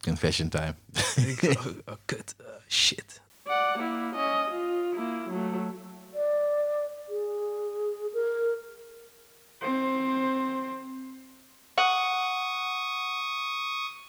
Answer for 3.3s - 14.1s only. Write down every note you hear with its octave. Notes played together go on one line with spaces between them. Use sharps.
D5 F#5
A#3 E4
C#4 D#5
F4
A#3 E4
F#3 A3
D5
G#4
A#4
C4 C5
F#5 C#6 D#6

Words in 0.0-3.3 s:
confession time. En ik van, oh, oh, kut, eh, shit.